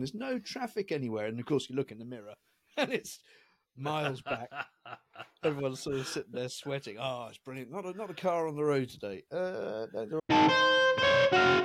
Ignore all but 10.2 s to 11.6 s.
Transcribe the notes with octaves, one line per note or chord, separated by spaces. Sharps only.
D#3 A5
C5
C5 C#5
F#4 F5